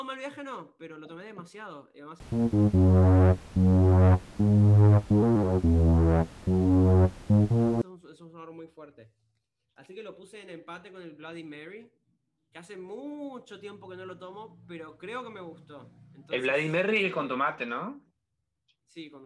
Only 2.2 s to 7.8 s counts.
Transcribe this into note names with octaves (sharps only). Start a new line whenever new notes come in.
A#2
G#2
F#2
F#2
G#2
G#2
A#2
G#2
F#2
E2
F#2
G#2
A#2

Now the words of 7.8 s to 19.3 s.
es un, es un sabor muy fuerte. Así que lo puse en empate con el Bloody Mary. Que hace mucho tiempo que no lo tomo, pero creo que me gustó. El Entonces, Vladimir es con tomate, ¿no? Sí, con